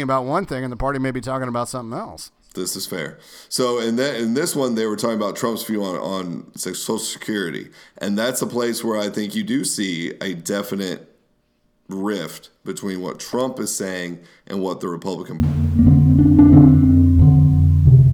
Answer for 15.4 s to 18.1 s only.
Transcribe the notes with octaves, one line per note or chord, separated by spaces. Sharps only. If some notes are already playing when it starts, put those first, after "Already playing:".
Already playing: F2 D3 A#3
A#3
F2 D3 C4
D4
D4
F2 D3 C4
F2 D3
F2 C3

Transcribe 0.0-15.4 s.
about one thing and the party may be talking about something else. This is fair. So in that in this one, they were talking about Trump's view on on Social Security, and that's a place where I think you do see a definite rift between what Trump is saying and what the Republican